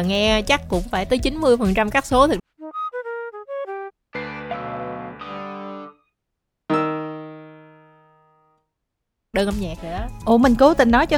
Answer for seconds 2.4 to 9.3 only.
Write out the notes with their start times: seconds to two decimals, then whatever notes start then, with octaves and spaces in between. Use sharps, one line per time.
2.59 D#4
2.73 D#6
2.93 B4
3.04 A#4
3.32 G#4
3.47 C#5
3.66 G4
4.14 D2 D4 B4 C7
4.51 B1 B2 F5 E6
5.21 D3 G3 D#6
6.70 D#3 E6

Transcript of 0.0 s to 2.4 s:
nghe chắc cũng phải tới 90 phần trăm các số thực